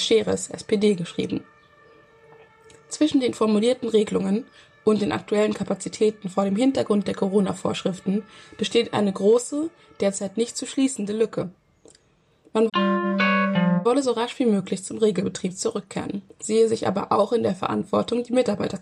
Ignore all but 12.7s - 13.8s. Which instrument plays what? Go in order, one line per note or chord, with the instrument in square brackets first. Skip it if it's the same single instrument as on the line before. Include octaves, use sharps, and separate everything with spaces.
[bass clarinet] G3 [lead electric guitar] F4
[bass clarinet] G3
[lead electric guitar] B4 C#5
F3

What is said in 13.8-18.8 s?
wolle so rasch wie möglich zum Regelbetrieb zurückkehren, sehe sich aber auch in der Verantwortung, die Mitarbeiter